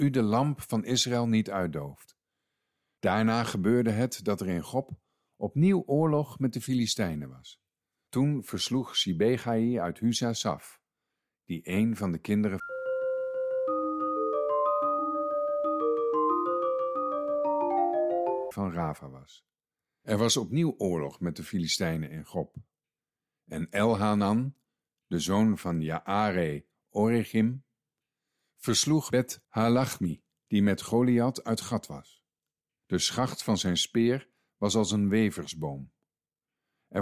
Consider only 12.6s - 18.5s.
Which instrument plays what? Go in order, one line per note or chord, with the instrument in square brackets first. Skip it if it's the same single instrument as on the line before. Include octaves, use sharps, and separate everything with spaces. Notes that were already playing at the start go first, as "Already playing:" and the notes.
Already playing: [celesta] F6
C5
C5
C5
C5
C5
C5
D#4 D#6
D#4
C5 D#6
A4
D5 D6
D5 C6
D5 D#6
D4 D#6
D#4
D5
D5
D5
D#4 D#6
A#4 D6
A#4 D6
D#4 C6
F4 D#6
C5 D#6
C5 D6
C5 D6
D4 D#6
D5 D6
D5 D6
D4 A#5
F4 A5
G5
F4 F5
F4 D#5
C5 F5
G4 A5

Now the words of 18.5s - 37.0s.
van Rava was. Er was opnieuw oorlog met de Filistijnen in Gob. En Elhanan, de zoon van Jaare Oregim, versloeg Bet Halachmi, die met Goliath uit Gat was. De schacht van zijn speer was als een weversboom. Er